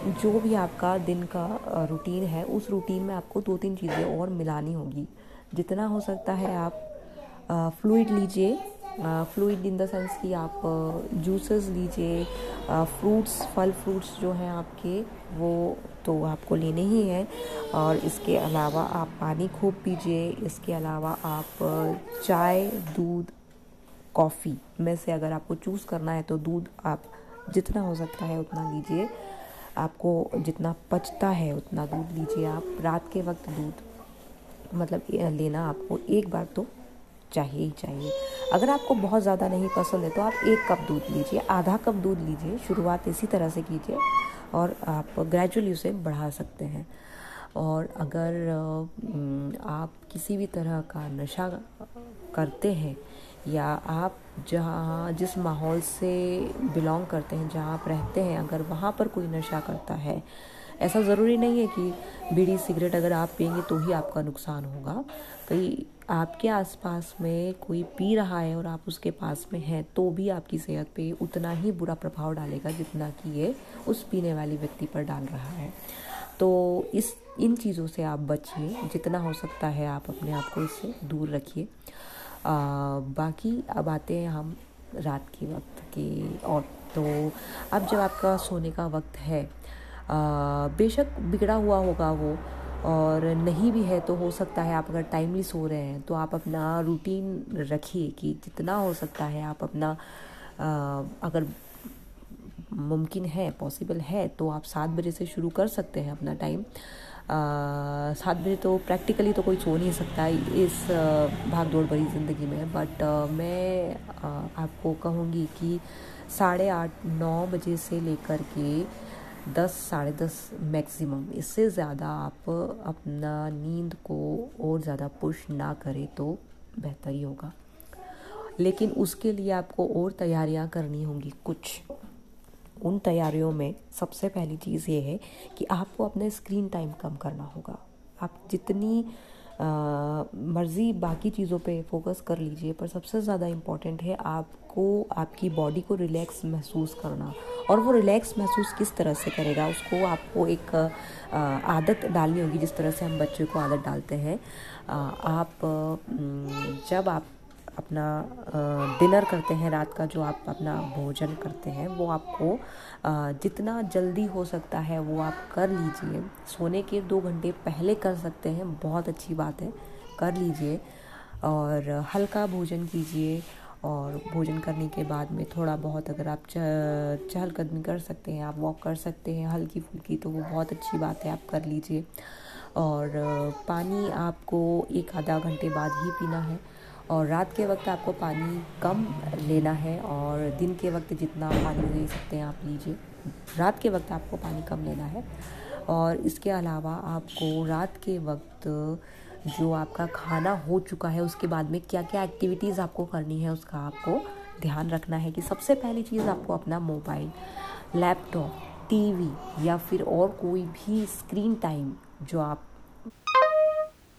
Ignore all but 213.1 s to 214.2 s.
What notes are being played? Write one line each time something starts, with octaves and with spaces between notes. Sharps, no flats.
D#6
C5
D#5